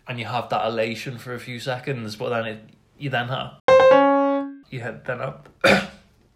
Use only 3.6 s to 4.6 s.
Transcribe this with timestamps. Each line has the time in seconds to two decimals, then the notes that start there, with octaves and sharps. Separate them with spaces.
3.68 C5
3.80 C5
3.91 C#4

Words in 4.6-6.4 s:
you had then up I